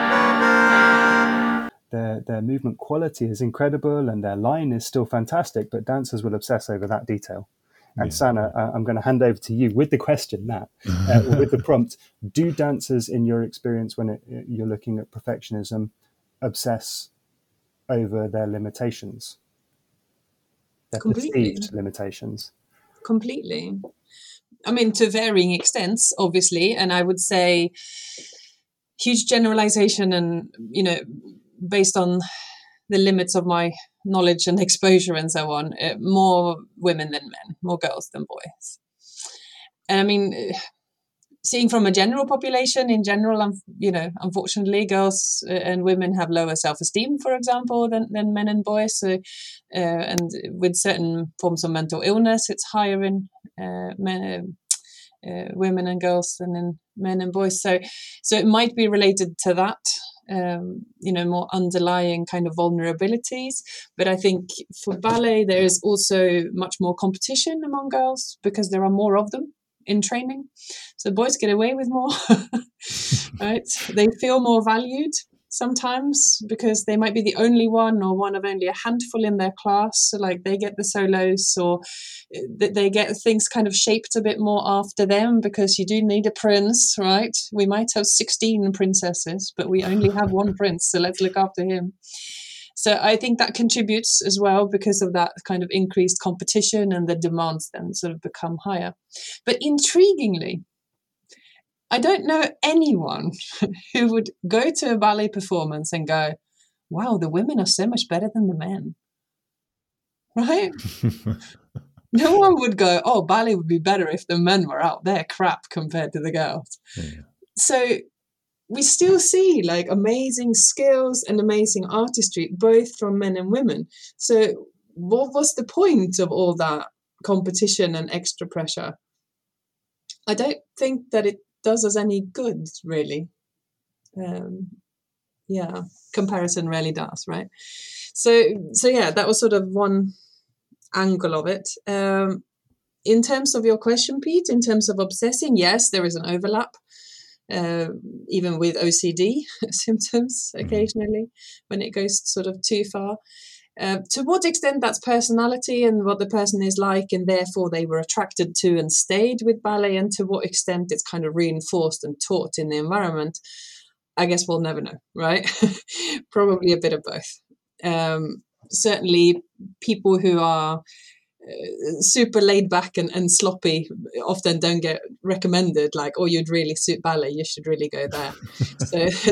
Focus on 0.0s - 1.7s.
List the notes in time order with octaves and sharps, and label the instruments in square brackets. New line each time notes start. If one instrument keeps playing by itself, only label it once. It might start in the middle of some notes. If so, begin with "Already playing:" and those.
Already playing: [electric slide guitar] A#3 D4 G4
[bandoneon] B4 C#5
A#4 C5
[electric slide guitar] A#3 D4 G4